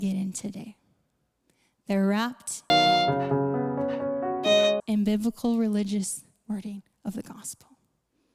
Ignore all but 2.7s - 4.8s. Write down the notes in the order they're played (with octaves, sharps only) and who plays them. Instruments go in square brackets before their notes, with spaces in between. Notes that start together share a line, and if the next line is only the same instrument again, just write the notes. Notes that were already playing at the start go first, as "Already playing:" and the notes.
Already playing: [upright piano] D#3 F#3 B3 [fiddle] F5
[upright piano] F#3
C#3
C#3
B3
C#4
C#4
F#4
[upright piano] G#3 [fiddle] D#5